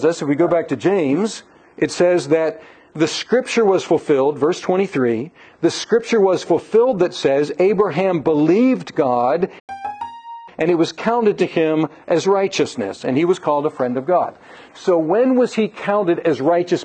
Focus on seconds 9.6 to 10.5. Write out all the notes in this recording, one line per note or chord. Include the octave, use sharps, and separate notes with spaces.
G5
G#5
A#5